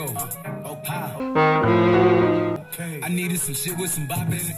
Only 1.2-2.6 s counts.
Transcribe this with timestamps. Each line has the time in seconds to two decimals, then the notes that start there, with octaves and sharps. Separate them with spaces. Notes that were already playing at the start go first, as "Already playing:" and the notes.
Already playing: C4
1.35 D#3 A#4
1.63 A2 F3
1.93 F#4
2.21 D#4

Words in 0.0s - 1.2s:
Uh, okay.